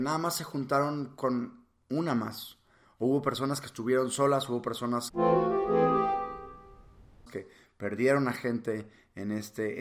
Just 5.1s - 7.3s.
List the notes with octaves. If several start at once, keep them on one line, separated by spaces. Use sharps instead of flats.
E3 A3 C4 F4
F#4
G4
E3 A3 C4 G#4
G4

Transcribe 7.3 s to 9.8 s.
que perdieron a gente en este,